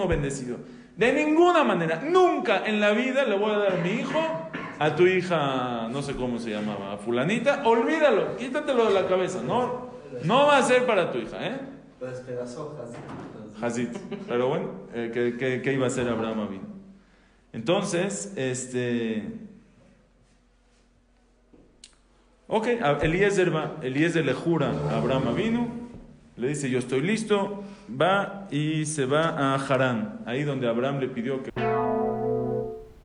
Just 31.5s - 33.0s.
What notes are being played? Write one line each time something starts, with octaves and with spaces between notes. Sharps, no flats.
B2 A3 B3 F#4 A4 F5